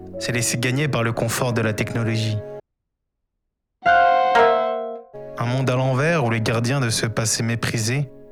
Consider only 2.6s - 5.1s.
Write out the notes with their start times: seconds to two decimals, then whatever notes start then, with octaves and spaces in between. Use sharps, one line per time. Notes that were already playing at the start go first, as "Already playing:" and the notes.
3.86 C5 F5 F#5 F#6 G6
4.35 A#3 E5